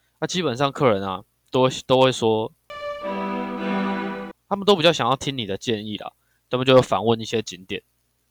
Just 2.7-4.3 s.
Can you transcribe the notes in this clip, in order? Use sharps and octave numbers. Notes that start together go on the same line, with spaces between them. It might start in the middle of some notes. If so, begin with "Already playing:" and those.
Already playing: D5
G3 B3 E4
E3 G3 B3 E4 B4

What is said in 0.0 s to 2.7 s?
那基本上客人啊，都都会说，